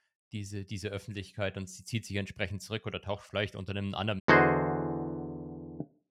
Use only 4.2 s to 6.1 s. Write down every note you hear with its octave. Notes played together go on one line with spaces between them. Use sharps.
E2 D3 F#4 G#4 C5 D#5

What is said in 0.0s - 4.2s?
diese, diese Öffentlichkeit und sie zieht sich entsprechend zurück oder taucht vielleicht unter einem anderen